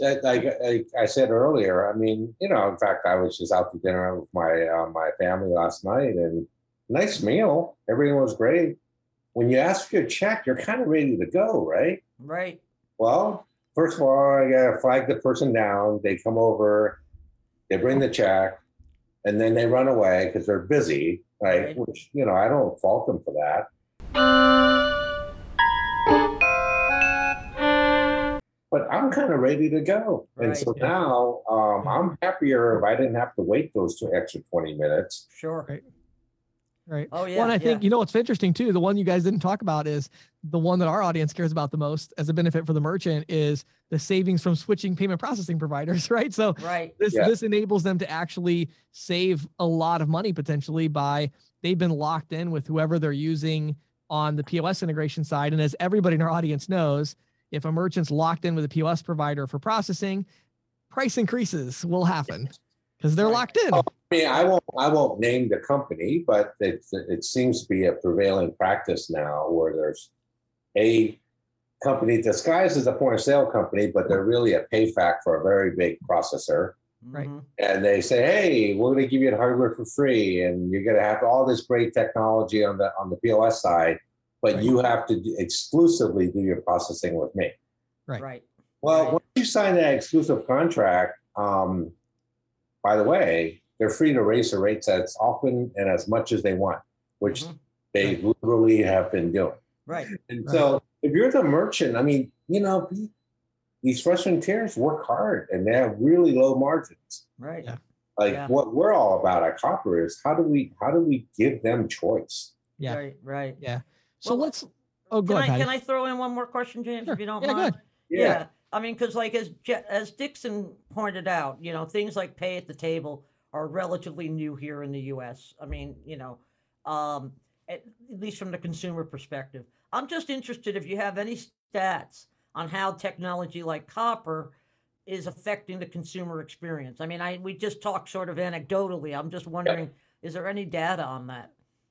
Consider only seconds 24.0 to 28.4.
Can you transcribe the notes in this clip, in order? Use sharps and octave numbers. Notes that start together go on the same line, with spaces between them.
C4 D5 F#6
A#5 B5 G#6
D4 G#4 A4
C5 E5 F5 D#7
C#4 F#5 G#5
E7
D4 C5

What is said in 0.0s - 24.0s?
like I, I said earlier, I mean, you know, in fact, I was just out to dinner with my uh, my family last night, and nice meal. Everything was great. When you ask for your check, you're kind of ready to go, right? Right. Well, first of all, I gotta flag the person down. They come over, they bring the check, and then they run away because they're busy, right? Right. Which you know, I don't fault them for that.